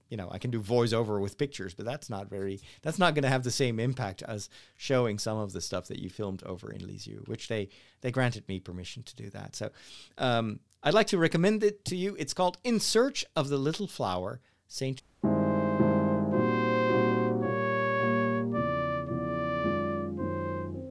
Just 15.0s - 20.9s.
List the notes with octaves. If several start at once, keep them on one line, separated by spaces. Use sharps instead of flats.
G2 D#3 G#3 C4 E4 C5
G2 D#3 G#3 C4 E4
A#2 G3 C4 D#4 F#4 C5
A#2 G3 C4 D#4 F#4
A#2 G3 A#3 C#5
A#2 G3 A#3
E2 C#3 F3 D5
E2 C#3 F3 D5
F#2 D#3 G#3 C#4 F4
F#2 D#3 G#3 C#4 F4 C5
C4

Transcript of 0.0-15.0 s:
you know, I can do voiceover with pictures, but that's not very, that's not going to have the same impact as showing some of the stuff that you filmed over in Lisieux, which they, they granted me permission to do that. So um, I'd like to recommend it to you. It's called In Search of the Little Flower, St.